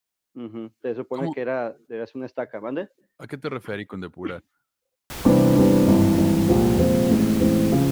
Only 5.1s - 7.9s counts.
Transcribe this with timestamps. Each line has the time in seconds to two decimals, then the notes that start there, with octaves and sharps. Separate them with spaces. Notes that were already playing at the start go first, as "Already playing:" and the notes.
5.25 C3 E3 G3 B3 D4
5.56 C3 E3 G3 B3 D4
5.86 G#1 G2 E3
6.18 G#1 G2 E3
6.48 C2 A#2 F3 G#3 C4
6.78 C2 A#2 F3 G#3 C4
7.09 A1 A2 E3 G#3 C4
7.40 A1 A2 E3 G#3 C4
7.72 C#3 F3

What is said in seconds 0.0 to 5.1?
Ujú, Se supone ¿Cómo? que era, era una estaca, ¿mande? ¿A qué te referís con depurar?